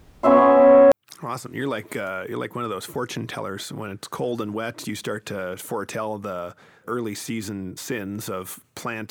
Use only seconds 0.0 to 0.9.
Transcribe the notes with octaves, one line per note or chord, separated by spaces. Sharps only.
B3 C#4 E5 C6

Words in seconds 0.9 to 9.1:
Awesome. You're like uh, you're like one of those fortune tellers. When it's cold and wet, you start to foretell the early season sins of plant